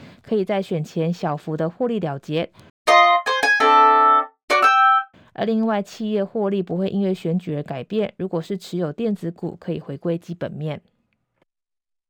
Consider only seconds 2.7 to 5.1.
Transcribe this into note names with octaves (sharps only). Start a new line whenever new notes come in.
F4 D#5 C6
C5 G#5
G#5
C4 D4 A4 E5
F#4 D5 C#6 F#6
G5 E6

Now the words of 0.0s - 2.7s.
可以在选前小幅的获利了结。